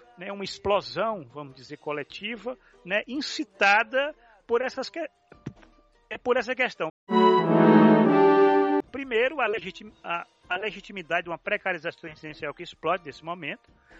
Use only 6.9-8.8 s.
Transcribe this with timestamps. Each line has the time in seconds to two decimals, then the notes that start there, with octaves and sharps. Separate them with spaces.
7.10 F#3 A3 F#4 B5
7.43 E3 F#3 G#3 A3 D#4
8.07 D4 G4